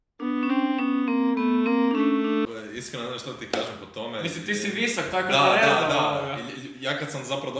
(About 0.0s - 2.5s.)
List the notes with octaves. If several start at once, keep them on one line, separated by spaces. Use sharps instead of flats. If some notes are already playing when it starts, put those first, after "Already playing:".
B3 D4
C#4
C4 D4
B3 C#4
A#3 C4
A3 B3
A#3 C4
D4
A3 C#4
D4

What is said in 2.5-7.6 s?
iskreno ne znam što ti kažem po tome. Mislim, ti si visok, tako Da, da, ne da, znam. da. Ja kad sam zapravo